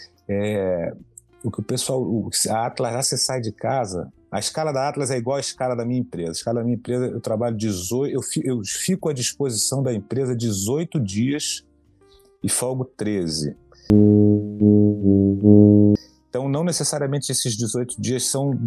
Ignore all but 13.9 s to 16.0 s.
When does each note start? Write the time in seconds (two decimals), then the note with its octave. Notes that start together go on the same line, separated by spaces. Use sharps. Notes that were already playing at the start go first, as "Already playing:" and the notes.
Already playing: G#2
14.61 G#2
15.02 G2
15.43 G#2